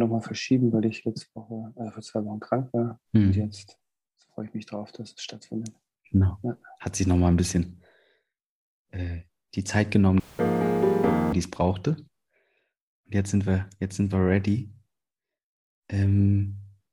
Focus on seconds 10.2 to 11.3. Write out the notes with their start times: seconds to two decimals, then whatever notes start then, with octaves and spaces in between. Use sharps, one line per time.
10.39 G#2 F3 A#3
10.61 G#3
10.83 G3
11.04 F2 D#3 A#3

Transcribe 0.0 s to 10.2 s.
nochmal verschieben, weil ich letzte Woche, äh, vor zwei Wochen krank war. Mhm. Und jetzt freue ich mich drauf, dass es stattfindet. Genau. Ja. Hat sich nochmal ein bisschen äh, die Zeit genommen,